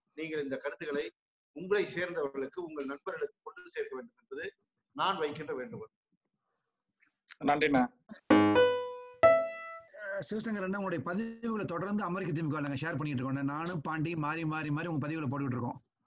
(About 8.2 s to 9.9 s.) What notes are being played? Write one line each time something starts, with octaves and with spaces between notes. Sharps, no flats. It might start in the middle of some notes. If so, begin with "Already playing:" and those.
G#2
B4
E5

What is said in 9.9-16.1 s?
சிவசங்கர் அண்ணா உங்களுடைய பதிவுகளை தொடர்ந்து அமெரிக்க திமுக நாங்க ஷேர் பண்ணிட்டு இருக்கோம். நானும் பாண்டி மாறி மாறி மாறி உங்க பதிவுகளை போட்டுக்கிட்டு இருக்கோம்.